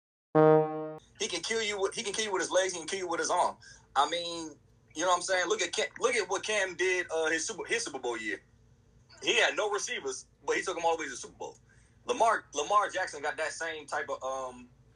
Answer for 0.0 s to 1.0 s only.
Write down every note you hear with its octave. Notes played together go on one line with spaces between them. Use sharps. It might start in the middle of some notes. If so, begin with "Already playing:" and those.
D#3